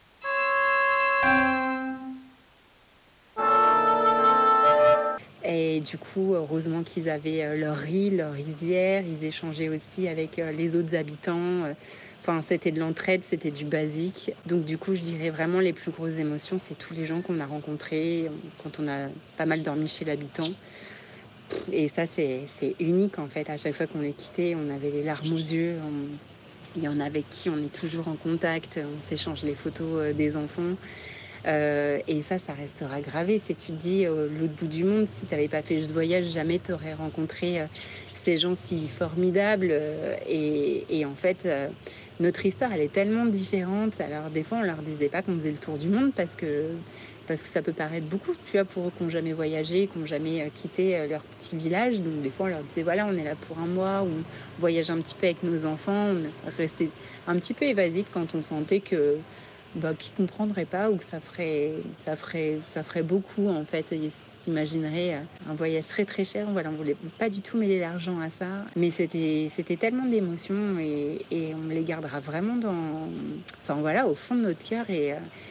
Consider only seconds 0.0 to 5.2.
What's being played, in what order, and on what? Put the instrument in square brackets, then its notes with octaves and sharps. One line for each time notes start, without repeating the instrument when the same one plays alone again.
[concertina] C#5 [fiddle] C6 E6
[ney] C4 [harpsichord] G5
[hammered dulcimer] A#2 C#4 F4 [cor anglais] A4
[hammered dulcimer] D3 D#4 E5
C4
[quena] D5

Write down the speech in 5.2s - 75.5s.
Et du coup, heureusement qu'ils avaient leur riz, leur rizière. Ils échangeaient aussi avec les autres habitants. Enfin, c'était de l'entraide, c'était du basique. Donc, du coup, je dirais vraiment les plus grosses émotions, c'est tous les gens qu'on a rencontrés quand on a pas mal dormi chez l'habitant. Et ça, c'est unique en fait. À chaque fois qu'on les quittait, on avait les larmes aux yeux. Il y en a avec qui on est toujours en contact. On s'échange les photos euh, des enfants. Euh, et ça, ça restera gravé. Si tu te dis, euh, l'autre bout du monde, si tu n'avais pas fait ce voyage, jamais tu aurais rencontré ces gens si formidables. Et, et en fait, notre histoire, elle est tellement différente. Alors, des fois, on leur disait pas qu'on faisait le tour du monde parce que parce que ça peut paraître beaucoup, tu vois, pour eux qui n'ont jamais voyagé, qui n'ont jamais euh, quitté euh, leur petit village. Donc des fois, on leur disait, voilà, on est là pour un mois, ou on voyage un petit peu avec nos enfants. On restait un petit peu évasif quand on sentait que bah, qu'ils ne comprendraient pas ou que ça ferait, ça ferait, ça ferait beaucoup, en fait. Ils s'imagineraient euh, un voyage très très cher. Voilà, on voulait pas du tout mêler l'argent à ça. Mais c'était, c'était tellement d'émotions et, et, on les gardera vraiment dans, enfin voilà, au fond de notre cœur et